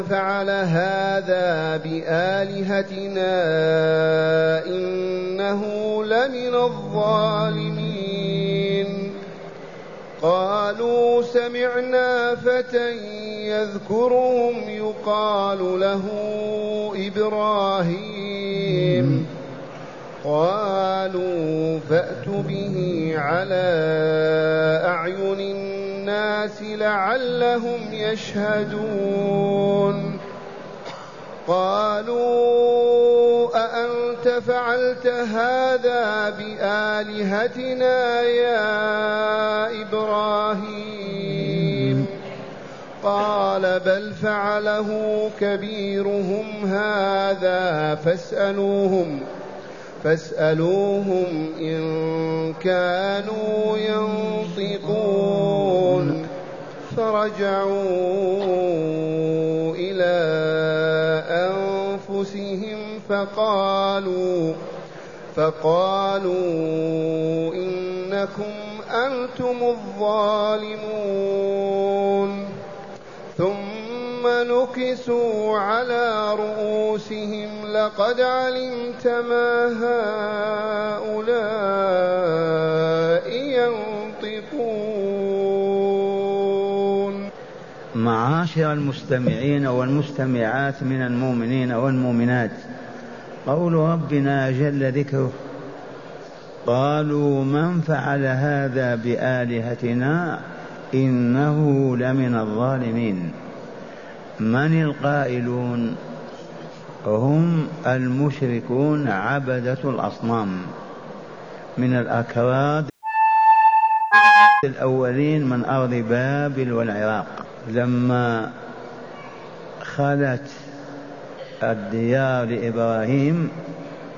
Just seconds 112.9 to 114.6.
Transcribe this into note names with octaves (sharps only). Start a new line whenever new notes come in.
A5
G#5 C6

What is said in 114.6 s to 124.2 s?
الأولين من أرض بابل والعراق. لما خلت الديار لإبراهيم